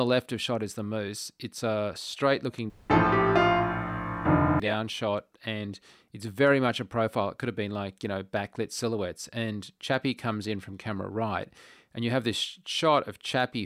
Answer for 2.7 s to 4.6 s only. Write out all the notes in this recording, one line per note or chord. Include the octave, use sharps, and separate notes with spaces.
A#1 A2 F3 A4
G4
F4
F1 D#2 D3 F3